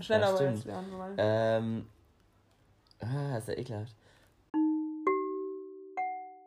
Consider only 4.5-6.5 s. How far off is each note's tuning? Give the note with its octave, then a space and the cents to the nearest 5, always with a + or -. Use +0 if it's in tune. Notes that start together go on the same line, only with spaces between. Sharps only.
D#4 +0
G4 -45
F#5 +0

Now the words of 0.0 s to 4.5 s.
Schneller, Ja, aber jetzt lernen wir mal. Ähm. Ah, ist ja ekelhaft.